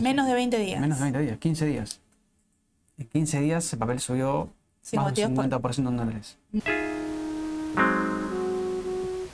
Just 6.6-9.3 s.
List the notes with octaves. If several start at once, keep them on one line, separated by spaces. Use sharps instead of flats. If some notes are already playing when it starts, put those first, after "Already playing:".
D#4 F4 G#4 E5
F#3 G#3 C4
F#4
F#4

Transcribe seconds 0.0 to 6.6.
menos de 20 días. Menos de 20 días, 15 días. En 15 días el papel subió más de un motivos por- 50% en dólares. Un